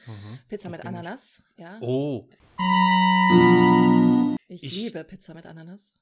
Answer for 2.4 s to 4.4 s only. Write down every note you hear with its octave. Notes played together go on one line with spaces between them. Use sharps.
F#3 A#5 B5
B2 F3 B3 D4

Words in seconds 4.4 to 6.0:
Ich, ich, liebe Pizza mit Ananas.